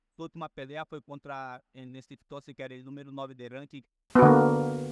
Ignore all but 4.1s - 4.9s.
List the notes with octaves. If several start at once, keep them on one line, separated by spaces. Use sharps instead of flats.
D3 A#3 B3 F#4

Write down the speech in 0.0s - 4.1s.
Su última pelea foi contra en este entonces que era el número 9 de ranking,